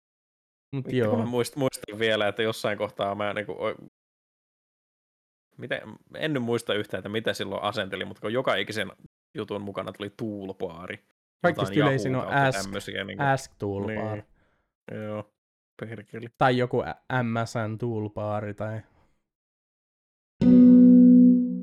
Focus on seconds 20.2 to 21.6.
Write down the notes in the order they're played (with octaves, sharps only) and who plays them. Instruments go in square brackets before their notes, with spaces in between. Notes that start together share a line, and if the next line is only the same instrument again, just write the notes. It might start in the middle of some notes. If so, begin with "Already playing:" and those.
[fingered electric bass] F#3 B3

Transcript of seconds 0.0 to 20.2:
Mut joo. mä muistan, muistan vielä, että jossain kohtaa mä niinku, miten, en nyt muista yhtään, että mitä silloin asenteli, mutta kun joka ikisen jutun mukana tuli tuulpaari. Kaikista yleisin on Ask, niin Ask toolbar. Niin. Joo, perkele. Tai joku MSN toolbari tai...